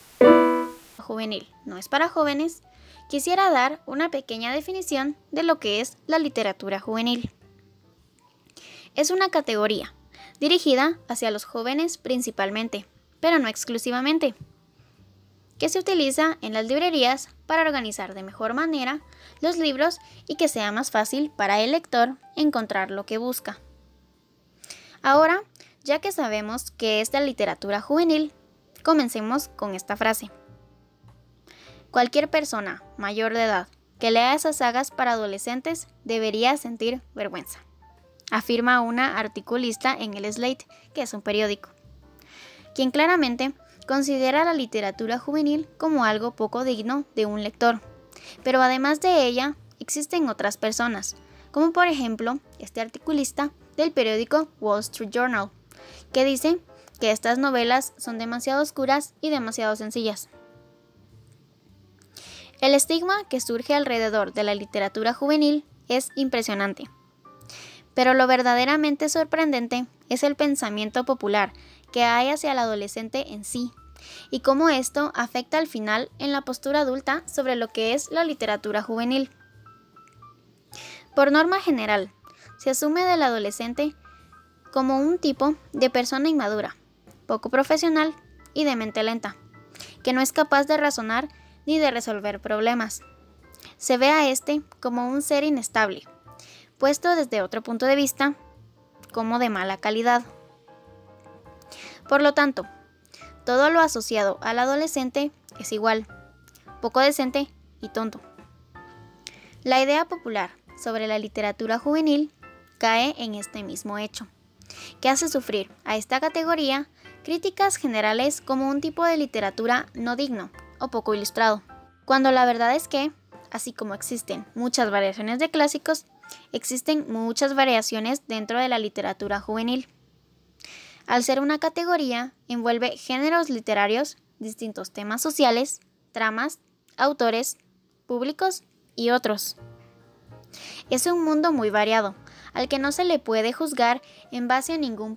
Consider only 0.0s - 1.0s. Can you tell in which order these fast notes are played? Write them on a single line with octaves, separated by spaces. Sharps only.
B3 D5 E4